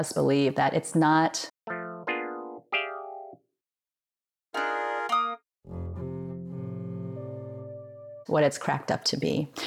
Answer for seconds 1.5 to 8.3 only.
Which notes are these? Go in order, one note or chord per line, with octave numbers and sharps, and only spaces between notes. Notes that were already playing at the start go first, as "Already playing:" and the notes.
F3 A3
A#3 B3 D4 F4 G#4
G4 G#4 D5 E5 F5 G5
D4 D#4 F4 G#4 A#4
A#3 D#6
F1 F2
C3 F3
A2 C3
D5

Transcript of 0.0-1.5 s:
us believe that it's not